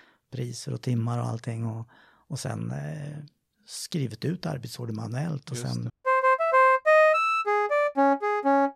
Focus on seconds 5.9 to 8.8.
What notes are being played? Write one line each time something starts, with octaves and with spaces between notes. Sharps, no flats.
C5
C5
E5
C5
D#5
E6
G#4
D5
C#4
G#4
C#4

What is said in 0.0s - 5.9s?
priser och timmar och allting och, och sen eh, skrivit ut arbetsorder manuellt och Just sen det.